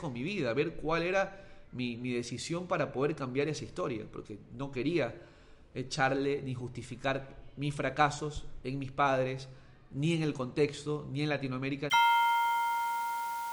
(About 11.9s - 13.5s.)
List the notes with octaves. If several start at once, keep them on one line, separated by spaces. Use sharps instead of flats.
A#5 F6 C7 G7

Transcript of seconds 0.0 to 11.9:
con mi vida, ver cuál era mi, decisión para poder cambiar esa historia, porque no quería echarle ni justificar mis fracasos en mis padres, ni en el contexto, ni en Latinoamérica,